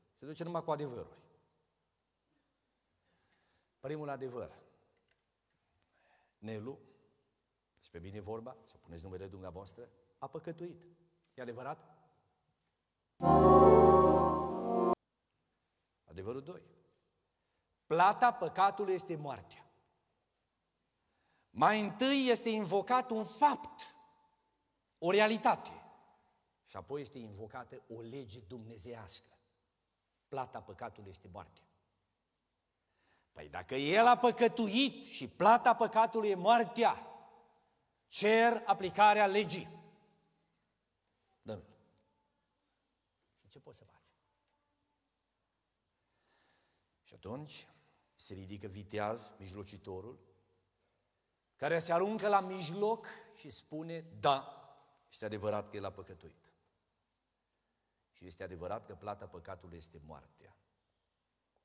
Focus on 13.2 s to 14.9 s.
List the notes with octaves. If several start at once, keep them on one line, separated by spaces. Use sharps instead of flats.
D#2 D#3 F#3 C4 F4
F#4
A4
F#4
D#4
F4
C3 F#3 A#3
F4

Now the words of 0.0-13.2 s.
Se duce numai cu adevăruri. Primul adevăr. Nelu, despre bine vorba, să puneți numele dumneavoastră, a păcătuit. E adevărat?